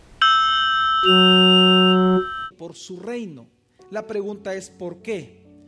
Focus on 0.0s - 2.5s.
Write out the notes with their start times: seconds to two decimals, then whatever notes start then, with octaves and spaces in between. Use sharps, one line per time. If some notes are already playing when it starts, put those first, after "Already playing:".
0.21 E6 G6 F#7
1.06 F#3 F7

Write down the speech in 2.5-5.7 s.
por su reino la pregunta es ¿por qué?